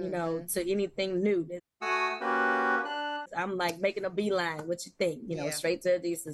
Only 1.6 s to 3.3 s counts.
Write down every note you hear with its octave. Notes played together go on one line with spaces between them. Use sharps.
A3 F#4 F#5 G#5 D#6 E6
A#3 C#4 F#4 G4 B4
D4 F#6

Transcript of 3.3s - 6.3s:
I'm like making a beeline. What you think? You know, straight to Adisa.